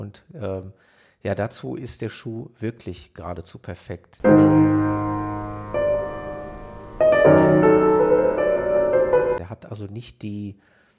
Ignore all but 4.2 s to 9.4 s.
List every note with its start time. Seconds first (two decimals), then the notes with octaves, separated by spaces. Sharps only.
4.24 G#2 D#3 C5
5.74 D5
7.01 D#5
7.12 D5
7.25 F#2 D#3 C#5
7.63 A4
7.99 B4
8.10 B4
8.18 C5
8.38 D5
8.56 D5
8.75 D5
8.93 C5
9.13 B4